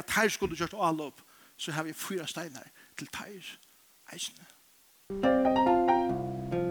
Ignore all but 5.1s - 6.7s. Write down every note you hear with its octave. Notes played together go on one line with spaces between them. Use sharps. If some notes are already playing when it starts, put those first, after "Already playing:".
Already playing: G3
C4 D5 F5
D#5 G5
A#5
F4 F5 A5
G5 A#5
C2
F3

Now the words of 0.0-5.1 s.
at her skulle gjort avløp, så har vi fyra steiner til teir. Eisne.